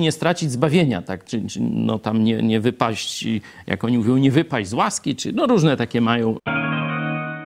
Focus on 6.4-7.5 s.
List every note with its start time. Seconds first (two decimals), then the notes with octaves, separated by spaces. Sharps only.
6.47 D#3 A#3 C#4 F5
6.56 D#5
6.64 C#5
6.72 C5 D#5
6.89 D#5 F#5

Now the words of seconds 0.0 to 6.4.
nie stracić zbawienia, tak? Czy, czy no tam nie, nie wypaść, jak oni mówią, nie wypaść z łaski, czy no różne takie mają